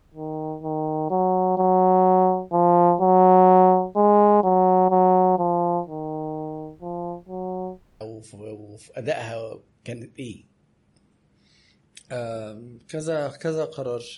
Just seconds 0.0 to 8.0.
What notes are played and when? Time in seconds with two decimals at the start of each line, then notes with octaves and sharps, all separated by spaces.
0.15 D#3
0.63 D#3
1.11 F#3
1.58 F#3
2.53 F3
3.01 F#3
3.96 G#3
4.44 F#3
4.91 F#3
5.39 F3
5.87 D#3
6.81 F3
7.29 F#3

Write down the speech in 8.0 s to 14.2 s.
وفي, وفي أدائها كانت إيه؟ آم، كذا كذا قرار